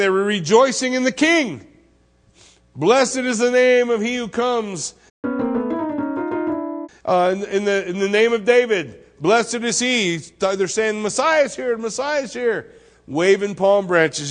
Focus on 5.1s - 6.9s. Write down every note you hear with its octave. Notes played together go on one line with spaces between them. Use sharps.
B3 C#4
A#3 C4
A3 B3
E4
D#4
D4
C#4 D#4
D#4 F4
D#4 F4
D4 E4